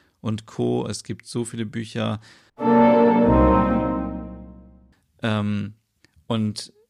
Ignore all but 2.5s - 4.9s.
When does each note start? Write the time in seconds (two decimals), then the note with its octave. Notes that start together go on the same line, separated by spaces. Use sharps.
2.61 C3 F#3 A#3 D4 A4
3.23 C2 A#2 F#3 C4 D#4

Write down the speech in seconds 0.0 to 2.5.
und Co. Es gibt so viele Bücher.